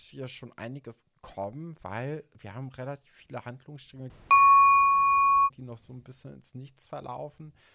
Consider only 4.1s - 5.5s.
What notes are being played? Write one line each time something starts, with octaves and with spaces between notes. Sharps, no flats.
C#6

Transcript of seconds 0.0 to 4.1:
hier schon einiges kommen, weil wir haben relativ viele Handlungsstränge,